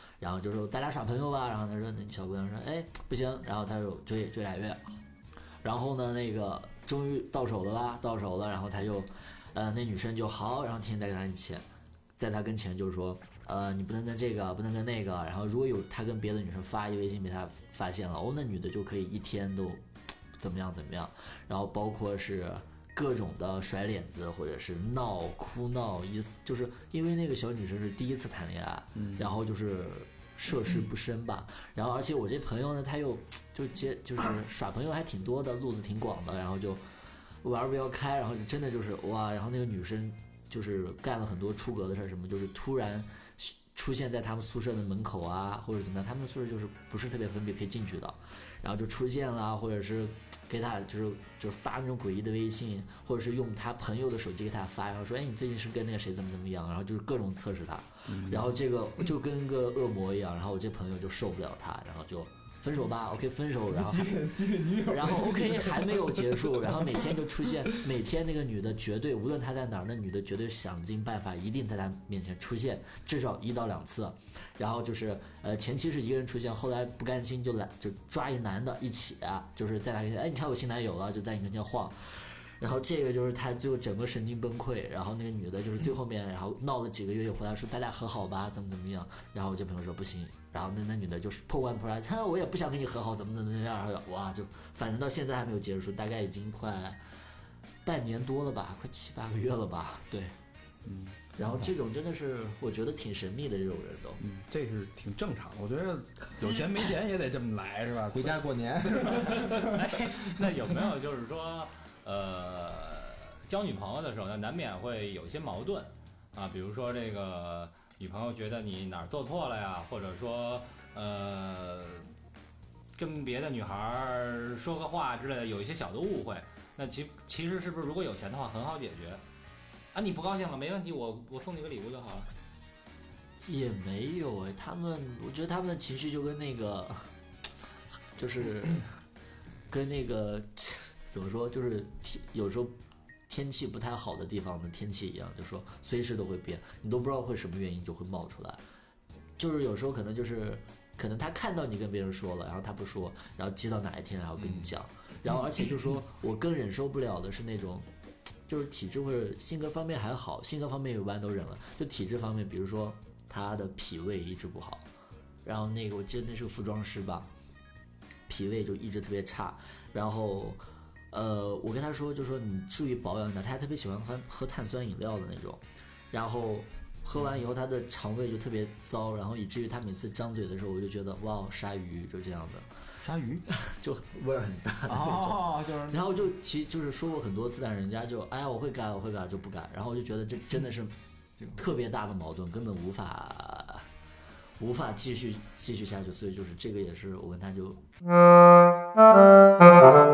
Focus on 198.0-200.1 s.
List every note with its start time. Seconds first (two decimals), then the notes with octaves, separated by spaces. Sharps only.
198.03 F3
198.97 A3
199.13 G3
199.60 F3
199.70 F3
199.81 C3
199.92 D3